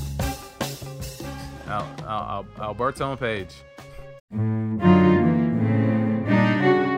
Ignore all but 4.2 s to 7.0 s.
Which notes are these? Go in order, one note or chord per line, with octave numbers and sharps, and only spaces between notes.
A2
F#2 D3 F#3 D#4 F4
E3 A#3
A2 C#3 C4
A#2 G3 D4 D#4
C#3 F#4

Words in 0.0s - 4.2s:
Al, Al, Al, Alberto and Paige.